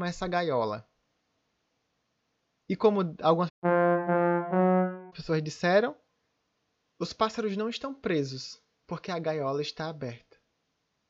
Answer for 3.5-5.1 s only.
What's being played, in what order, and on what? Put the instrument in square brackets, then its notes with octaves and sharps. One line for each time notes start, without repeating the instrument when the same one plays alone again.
[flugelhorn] F3
F3
F#3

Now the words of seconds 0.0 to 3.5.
essa gaiola. E como algumas